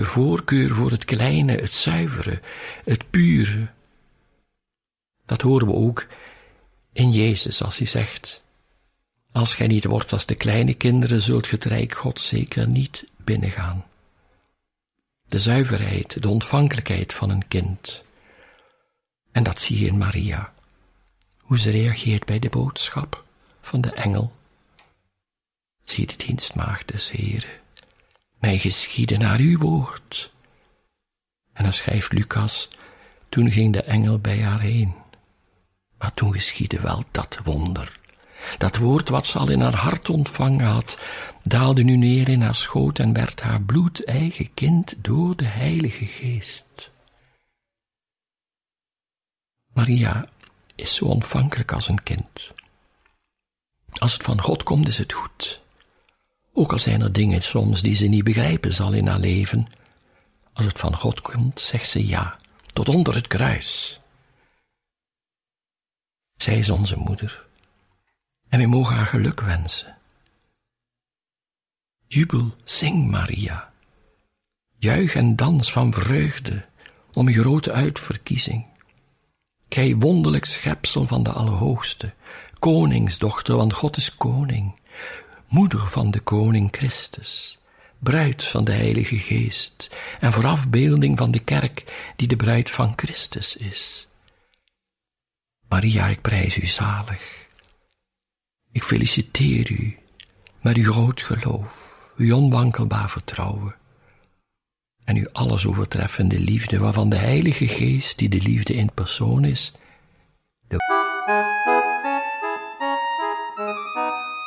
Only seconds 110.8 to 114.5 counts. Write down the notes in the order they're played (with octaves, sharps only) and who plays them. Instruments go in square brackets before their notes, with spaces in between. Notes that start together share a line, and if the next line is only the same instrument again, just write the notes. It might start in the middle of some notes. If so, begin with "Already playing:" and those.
Already playing: [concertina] F#5
E4 G4
G#3 G#5
B3 E4 G#4
C#4 A5
E4 G#4
C#4 A#5
E4 G#4
G#3 E6
D#6
D6
D#6
B3 D#4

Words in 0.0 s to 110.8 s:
voorkeur voor het kleine, het zuivere, het pure. Dat horen we ook in Jezus als hij zegt, als gij niet wordt als de kleine kinderen, zult ge het rijk God zeker niet binnengaan. De zuiverheid, de ontvankelijkheid van een kind. En dat zie je in Maria. Hoe ze reageert bij de boodschap van de engel. Zie de dienstmaagd des Heren. Mij geschieden naar uw woord. En dan schrijft Lucas, toen ging de engel bij haar heen. Maar toen geschiedde wel dat wonder dat woord wat ze al in haar hart ontvangen had, daalde nu neer in haar schoot en werd haar bloedeigen kind door de Heilige Geest. Maria is zo ontvankelijk als een kind. Als het van God komt, is het goed. Ook al zijn er dingen soms die ze niet begrijpen zal in haar leven. Als het van God komt, zegt ze ja, tot onder het kruis. Zij is onze moeder en wij mogen haar geluk wensen. Jubel, zing Maria. Juich en dans van vreugde om je grote uitverkiezing. Gij wonderlijk schepsel van de Allerhoogste, koningsdochter, want God is koning, moeder van de koning Christus, bruid van de Heilige Geest en voorafbeelding van de kerk die de bruid van Christus is. Maria, ik prijs u zalig ik feliciteer u met uw groot geloof, uw onwankelbaar vertrouwen en uw alles overtreffende liefde, waarvan de Heilige Geest, die de liefde in persoon is, de